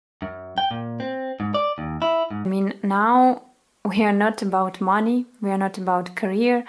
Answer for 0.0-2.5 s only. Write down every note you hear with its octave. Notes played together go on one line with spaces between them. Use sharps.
F#2
G5
A#2
C4
G#2
D5
D#2
E4
G#2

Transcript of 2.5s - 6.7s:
mean, now we are not about money, we are not about career,